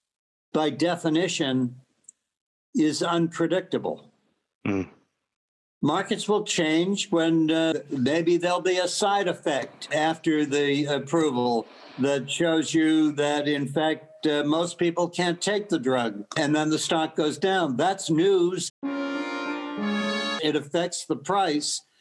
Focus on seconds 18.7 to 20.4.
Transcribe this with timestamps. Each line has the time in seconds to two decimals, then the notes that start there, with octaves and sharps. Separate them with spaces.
18.83 G3 C4 C#4 F4 A#4
19.15 D4
19.46 D4
19.77 G#3 F4 G#4 C#5
20.01 A3